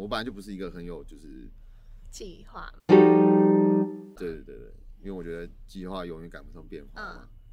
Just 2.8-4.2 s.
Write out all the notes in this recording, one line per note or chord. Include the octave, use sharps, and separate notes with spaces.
F3 G3 D#4 F#4 G4 A4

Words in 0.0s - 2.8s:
我本来就不是一个很有就是计划嘛。